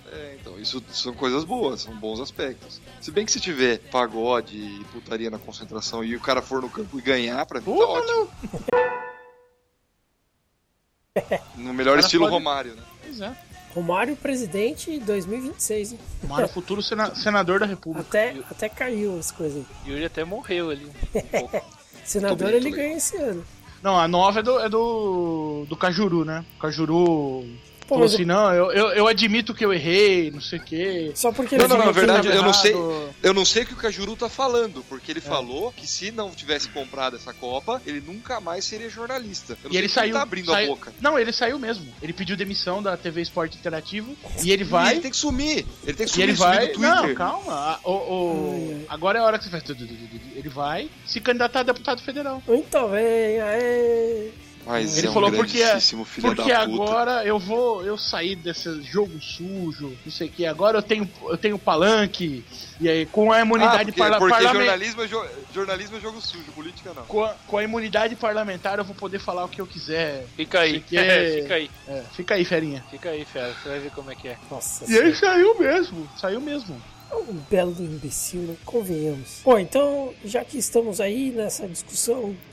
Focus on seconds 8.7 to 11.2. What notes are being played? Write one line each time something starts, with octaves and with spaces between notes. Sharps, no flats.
B4 A5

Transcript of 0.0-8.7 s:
é, então, isso são coisas boas, são bons aspectos. Se bem que se tiver pagode e putaria na concentração e o cara for no campo e ganhar, pra mim tá Porra, ótimo.